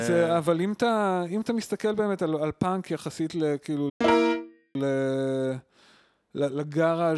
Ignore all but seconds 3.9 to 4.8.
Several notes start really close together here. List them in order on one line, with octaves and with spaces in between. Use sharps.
A#3 E4 A#4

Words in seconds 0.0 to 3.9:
וזה, אבל אם אתה, אם אתה מסתכל באמת על, על פאנק יחסית, כאילו,